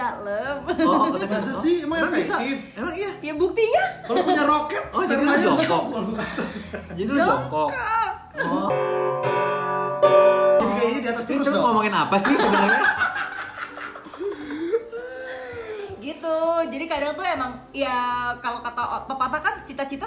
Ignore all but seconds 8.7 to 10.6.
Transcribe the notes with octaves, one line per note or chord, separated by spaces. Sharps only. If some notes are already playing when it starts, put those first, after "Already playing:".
Already playing: C#3 F#3 B3 D4 C5
C#3 F#3 B3 D4
C#3 F#3 B3 D4 D5